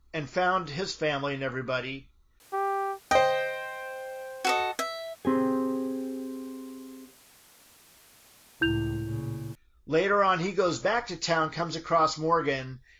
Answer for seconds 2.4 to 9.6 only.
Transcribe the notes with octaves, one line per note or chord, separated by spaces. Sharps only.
G4
C5 D#5 G5
F#4 A4 D#5
E5
C4 G4 G#4
C#2 A2 E4 G6 F7
A#2 C#3